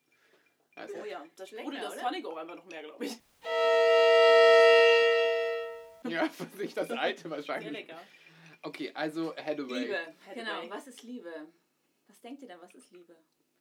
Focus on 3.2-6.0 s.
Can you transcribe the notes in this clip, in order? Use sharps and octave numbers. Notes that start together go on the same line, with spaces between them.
A#4 E5